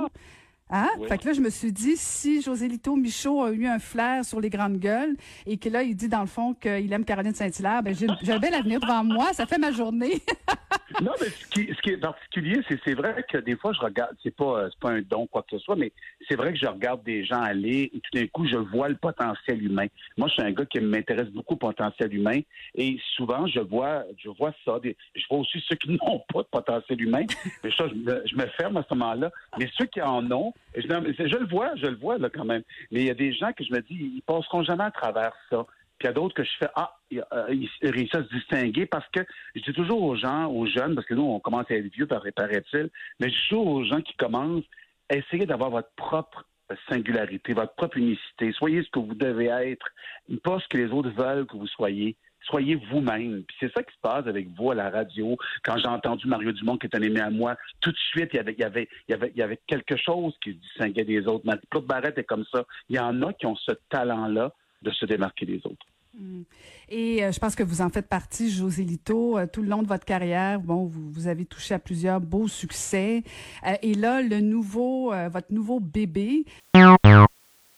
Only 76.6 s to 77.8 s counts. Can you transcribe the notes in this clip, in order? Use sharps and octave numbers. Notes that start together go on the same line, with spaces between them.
F#3
G#2